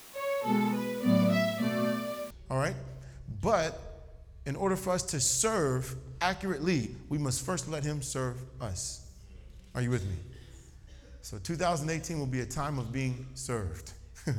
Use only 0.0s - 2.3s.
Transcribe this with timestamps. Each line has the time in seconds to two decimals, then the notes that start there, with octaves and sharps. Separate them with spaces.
0.15 C#5
0.45 B2 G#3 B3 A4
0.74 B4
1.03 A2 F#3 B3 D5
1.31 E5
1.60 B2 A3 D5